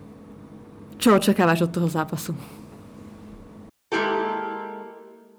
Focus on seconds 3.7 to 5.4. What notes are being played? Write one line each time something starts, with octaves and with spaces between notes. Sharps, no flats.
G#3 A#3 E4 G4 A4